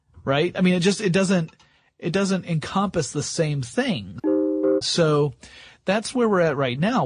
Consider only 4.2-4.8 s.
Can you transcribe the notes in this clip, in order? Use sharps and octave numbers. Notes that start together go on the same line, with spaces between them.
D#4 G4 C5
D#4 G4 C5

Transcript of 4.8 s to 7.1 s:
So that's where we're at right now.